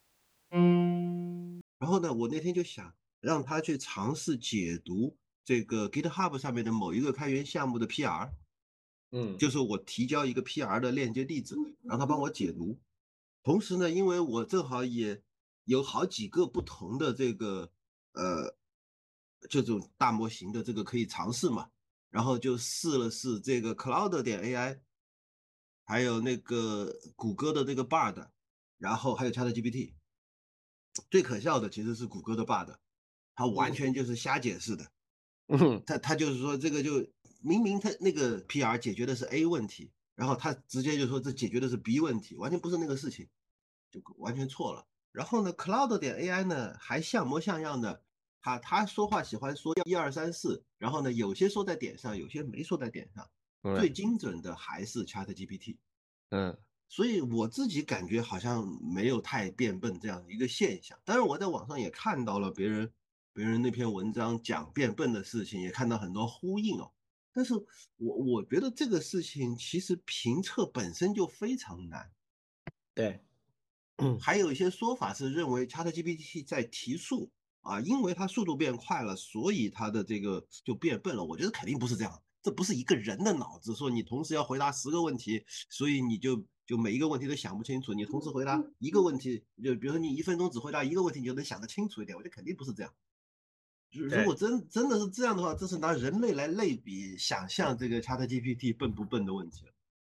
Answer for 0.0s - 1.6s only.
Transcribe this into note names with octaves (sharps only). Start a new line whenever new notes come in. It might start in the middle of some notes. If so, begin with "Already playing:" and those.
F3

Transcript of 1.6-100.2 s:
然后呢，我那天就想让他去尝试解读这个 GitHub 上面的某一个开源项目的 PR，嗯，就是我提交一个 PR 的链接地址，让他帮我解读。同时呢，因为我正好也有好几个不同的这个呃这种大模型的这个可以尝试嘛。然后就试了试这个 Cloud 点 AI，还有那个谷歌的这个 Bard，然后还有 ChatGPT。最可笑的其实是谷歌的 Bard，它完全就是瞎解释的。嗯，他他就是说这个就 明明他那个 PR 解决的是 A 问题，然后他直接就说这解决的是 B 问题，完全不是那个事情，就完全错了。然后呢，Cloud 点 AI 呢还像模像样的。他他说话喜欢说一二三四，然后呢，有些说在点上，有些没说在点上。最精准的还是 Chat GPT。嗯，所以我自己感觉好像没有太变笨这样的一个现象。当然，我在网上也看到了别人别人那篇文章讲变笨的事情，也看到很多呼应哦。但是我我觉得这个事情其实评测本身就非常难。对，嗯，还有一些说法是认为 Chat GPT 在提速。啊，因为它速度变快了，所以它的这个就变笨了。我觉得肯定不是这样，这不是一个人的脑子，说你同时要回答十个问题，所以你就就每一个问题都想不清楚。你同时回答一个问题，就比如说你一分钟只回答一个问题，你就能想得清楚一点。我觉得肯定不是这样。如果真真的是这样的话，这是拿人类来类比想象这个 ChatGPT 笨不笨的问题了。